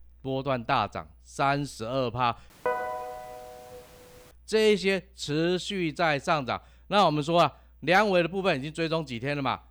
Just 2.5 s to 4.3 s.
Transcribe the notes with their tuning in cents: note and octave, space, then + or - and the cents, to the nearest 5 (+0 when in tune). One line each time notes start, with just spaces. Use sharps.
B4 +5 D#5 +0 F#5 +0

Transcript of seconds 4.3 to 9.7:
这些持续在上涨。那我们说啊。梁伟的部分已经追踪几天了嘛？